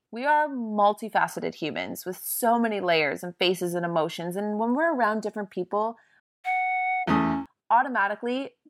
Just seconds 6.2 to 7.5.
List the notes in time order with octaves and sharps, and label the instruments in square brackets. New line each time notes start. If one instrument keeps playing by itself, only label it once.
[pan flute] F#5
[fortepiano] E2 A3 D#6 [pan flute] C#4